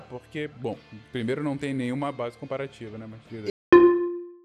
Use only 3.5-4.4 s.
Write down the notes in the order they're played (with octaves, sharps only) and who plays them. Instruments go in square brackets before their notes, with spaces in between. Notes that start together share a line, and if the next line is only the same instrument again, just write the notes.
[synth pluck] F4